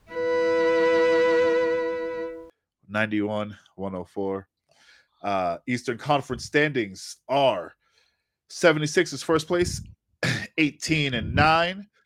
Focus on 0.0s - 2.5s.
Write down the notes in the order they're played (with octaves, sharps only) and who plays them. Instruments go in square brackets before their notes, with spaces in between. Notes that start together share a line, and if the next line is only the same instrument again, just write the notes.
[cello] E4 B4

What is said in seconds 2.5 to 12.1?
91 104. Uh Eastern Conference standings are 76 is first place, 18 and 9.